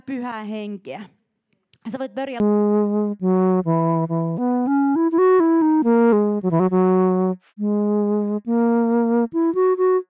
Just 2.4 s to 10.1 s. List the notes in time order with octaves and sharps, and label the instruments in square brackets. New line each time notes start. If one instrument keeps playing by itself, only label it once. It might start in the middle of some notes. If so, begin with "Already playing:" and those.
Already playing: [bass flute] G#3
F#3
E3
E3
B3
C#4
E4
E4
F#4
E4
D#4
A#3
G#3
F#3
E3
F#3
F#3
G#3
A#3
E4
F#4
F#4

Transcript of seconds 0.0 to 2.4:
pyhää henkeä? Sä voit Börja